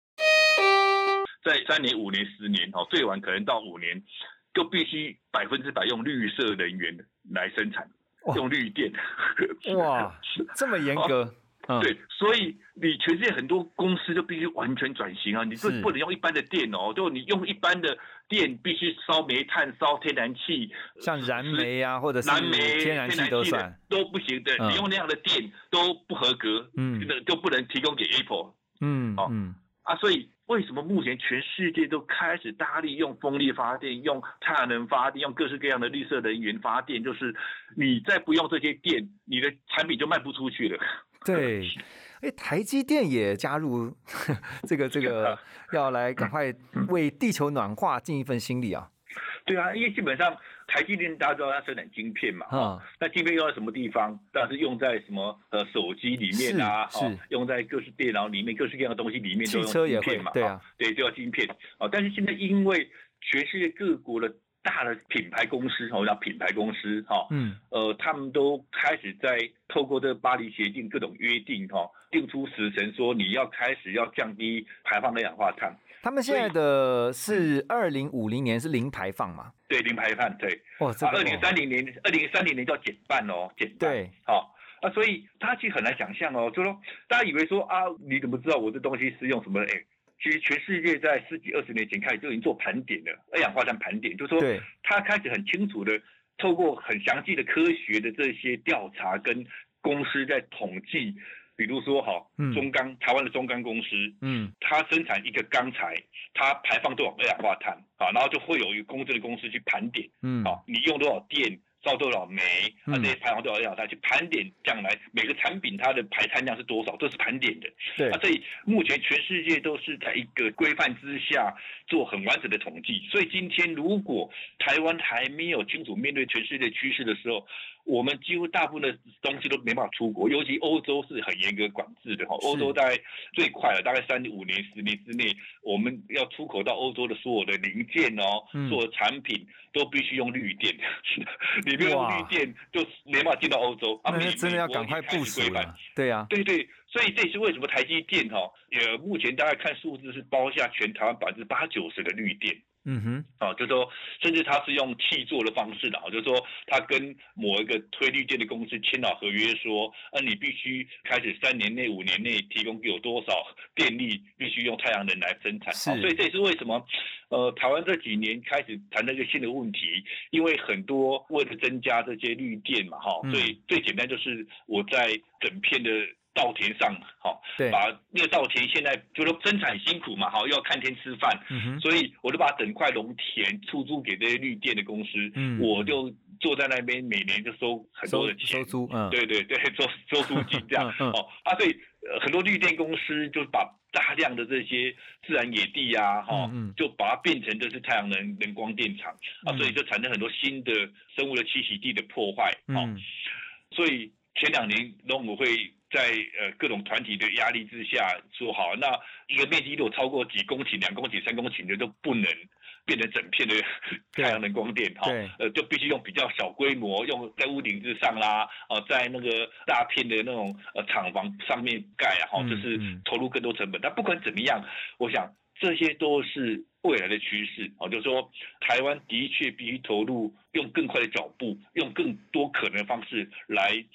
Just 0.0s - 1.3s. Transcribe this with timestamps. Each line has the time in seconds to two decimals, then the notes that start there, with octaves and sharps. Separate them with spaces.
0.20 D#5
0.61 G4